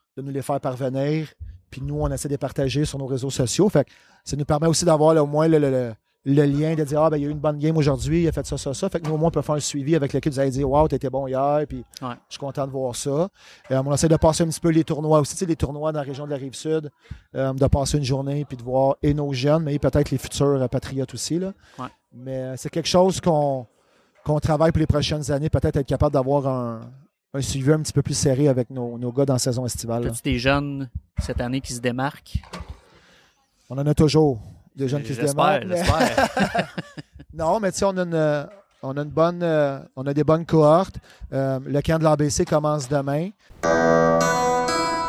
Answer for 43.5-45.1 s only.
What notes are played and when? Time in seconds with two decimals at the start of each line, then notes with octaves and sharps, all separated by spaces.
43.64 E2
44.21 B3
44.68 E4